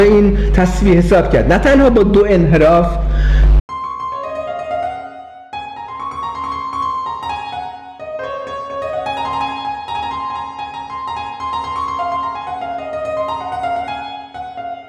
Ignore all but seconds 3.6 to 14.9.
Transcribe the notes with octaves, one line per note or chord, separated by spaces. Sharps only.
C6
C#6
C6
C#5
D#5
D#5
F5
D#5
F5
F#5
G#5
A#5
C6
C#6
C#6
A#5
C6
C#6
C6
C#6
C6
A#5
A#5
G#5
F#5
D#5
C5
C#5
C#5
C#5
D#5
F#5
G#5
A#5
C6
A#5
G#5
G#5
A#5
G#5
A#5
C6
G#5
A#5
G#5
A#5
C6
A#5
G#5
C6
A#5
C6
C#6
C6
F5
C6
A#5
G#5
F#5
F5
D#5
D#5
D#5
C6
A#5
F#5
F#5
F5
F#5
G#5
F#5
F5